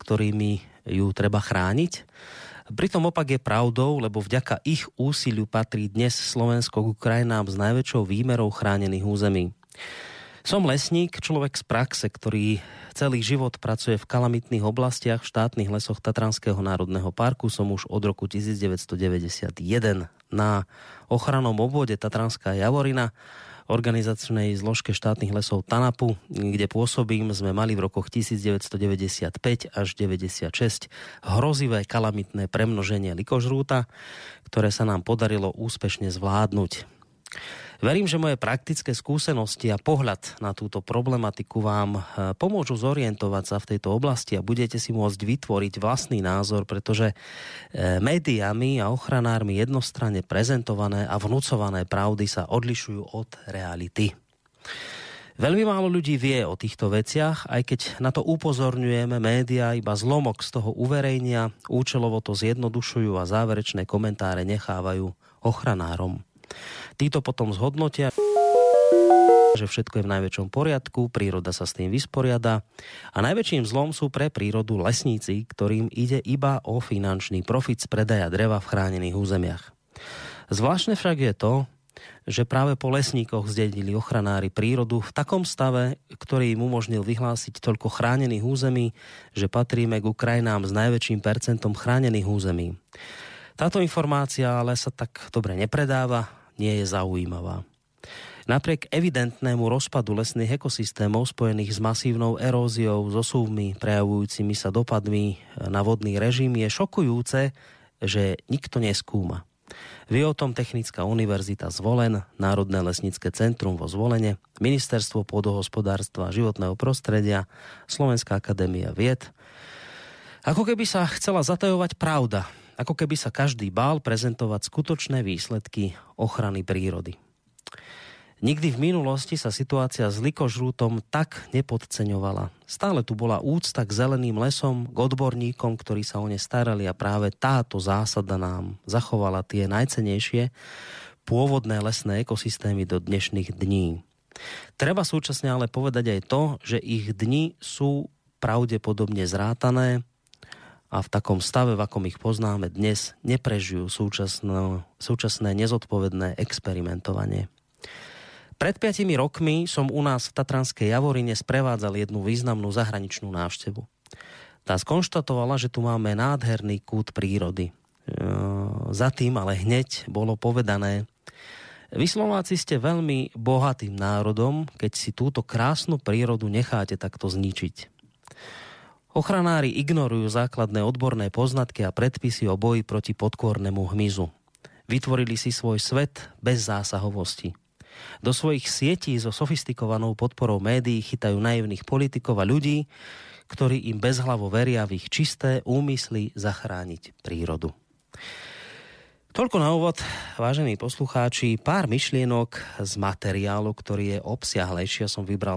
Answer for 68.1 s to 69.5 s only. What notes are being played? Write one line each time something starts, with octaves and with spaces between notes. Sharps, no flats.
G#4
F5
B4
D5
F4
F#5
A#4